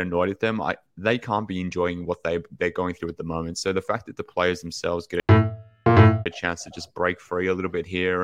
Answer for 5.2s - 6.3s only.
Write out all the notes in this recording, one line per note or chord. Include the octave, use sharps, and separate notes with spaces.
A2
A#2
A2